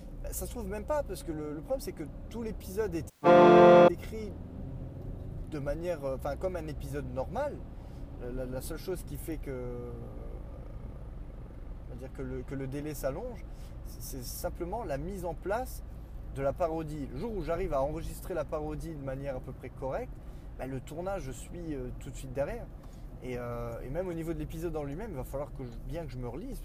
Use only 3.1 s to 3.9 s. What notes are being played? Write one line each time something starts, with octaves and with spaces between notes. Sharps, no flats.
G2 D3 F3 A3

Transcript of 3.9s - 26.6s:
écrit de manière, euh, enfin, comme un épisode normal. la seule chose qui fait que dire que le, que le délai s'allonge, c'est simplement la mise en place de la parodie. Le jour où j'arrive à enregistrer la parodie de manière à peu près correcte, bah, le tournage, je suis euh, tout de suite derrière. Euh, et, même au niveau de l'épisode en lui-même, il va falloir bien que je me relise.